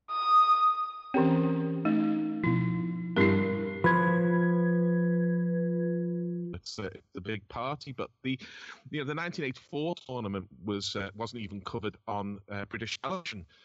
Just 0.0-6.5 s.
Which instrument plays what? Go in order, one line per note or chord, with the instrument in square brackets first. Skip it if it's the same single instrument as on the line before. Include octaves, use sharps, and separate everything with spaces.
[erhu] D#6
[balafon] E3 C4 [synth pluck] C#4 G4 A#4
[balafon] A3 [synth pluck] D#4
[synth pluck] B2 F3 [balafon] E4
[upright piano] G2 C7 [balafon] E4 A#4
[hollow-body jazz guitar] F3 [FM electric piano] B4 G#6